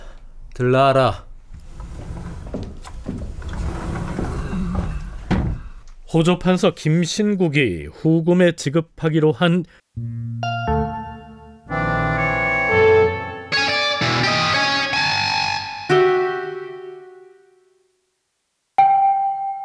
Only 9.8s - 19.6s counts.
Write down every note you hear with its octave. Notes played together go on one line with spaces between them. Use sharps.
A#2
F5
D2 A3
A#1 D#3 E3 C4 D4
C#5
F#2 A#2 A4
C#5 G#5
D5
B2 E3
G4 D#5
C#5 G#5
G#5 A5
F#4 G4 E5 G5
G5